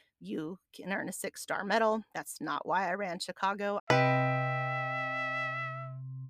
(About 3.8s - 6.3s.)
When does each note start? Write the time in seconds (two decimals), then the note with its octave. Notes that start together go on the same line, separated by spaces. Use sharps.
3.90 C3 B4 D#5 E5 G5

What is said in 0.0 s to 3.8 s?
you can earn a six star medal. That's not why I ran Chicago.